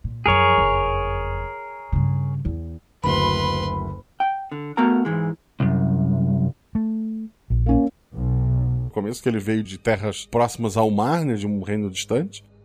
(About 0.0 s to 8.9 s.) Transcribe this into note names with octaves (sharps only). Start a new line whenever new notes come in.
A#2
F#2 F3 G#4 A#4 C#5
F#1 F2
G2 C#3
E2
F#1 D2 B4 B5 C6
G5
D3
A3 B3 F#4 A#4 A#5
G#2 E3 G#3
C2 F#2
A3
A#1
A#3 C#4
B1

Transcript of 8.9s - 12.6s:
começo que ele veio de terras próximas ao mar, né, de um reino distante.